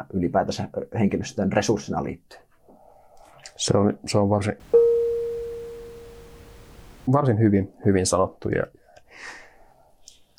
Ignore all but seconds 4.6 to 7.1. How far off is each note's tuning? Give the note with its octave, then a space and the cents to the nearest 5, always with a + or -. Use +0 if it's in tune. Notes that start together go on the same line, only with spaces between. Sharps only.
A#4 +5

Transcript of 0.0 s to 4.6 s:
ylipäätänsä henkilöstön resurssina liittyen. Se on, se on varsin,